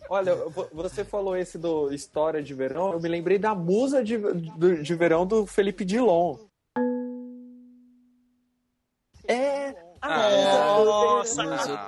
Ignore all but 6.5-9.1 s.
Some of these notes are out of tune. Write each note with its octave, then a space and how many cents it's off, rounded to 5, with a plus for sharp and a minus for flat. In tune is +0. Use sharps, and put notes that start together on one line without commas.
B3 +0 B4 +0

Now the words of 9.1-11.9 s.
É Ah, Nossa, Musa cara.